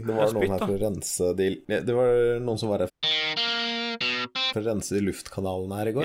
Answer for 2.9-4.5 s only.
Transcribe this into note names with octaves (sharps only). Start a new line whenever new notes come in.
D#3
A#3
B2
C4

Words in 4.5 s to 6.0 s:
for å rense de luftkanalene her i går.